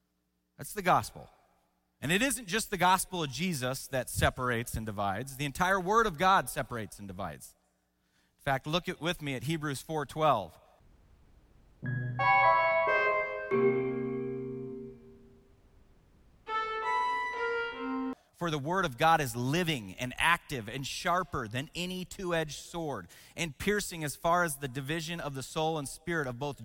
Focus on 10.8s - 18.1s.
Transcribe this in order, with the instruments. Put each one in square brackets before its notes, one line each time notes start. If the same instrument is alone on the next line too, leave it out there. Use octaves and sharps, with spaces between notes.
[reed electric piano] D2 B2 G#6
[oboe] C#5 [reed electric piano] G5 B5
[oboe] C#5 [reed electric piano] E5 B5 C#6
[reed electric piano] G#4 D#5 [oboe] C5
[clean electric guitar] C3 A#3 [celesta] G4
[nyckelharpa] A4
B5
A#4
C4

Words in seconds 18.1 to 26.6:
For the word of God is living and active and sharper than any two edged sword, and piercing as far as the division of the soul and spirit of both